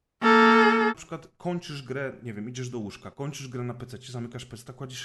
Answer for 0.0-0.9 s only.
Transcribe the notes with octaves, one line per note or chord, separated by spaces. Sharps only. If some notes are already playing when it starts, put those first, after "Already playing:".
A#3 A4